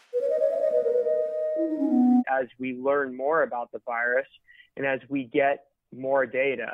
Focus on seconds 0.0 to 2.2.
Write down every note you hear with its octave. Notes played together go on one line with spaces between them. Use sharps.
B4
C#5
D#5
C#5
E5
C#5
D#5
B4
A#4
B4
D#5
E4
D#4
C#4
B3